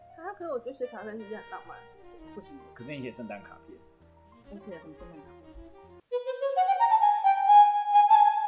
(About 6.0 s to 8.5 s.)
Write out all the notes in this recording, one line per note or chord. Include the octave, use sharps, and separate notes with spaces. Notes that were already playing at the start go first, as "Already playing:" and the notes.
B4
C5
C#5
F#5
G5
A#5
A5
G#5
G5
G#5
G#5
A5
G#5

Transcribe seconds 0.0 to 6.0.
啊，可是我觉得写卡片是一件很浪漫的事情。不行。可是你写圣诞卡片，我写了什么圣诞卡片？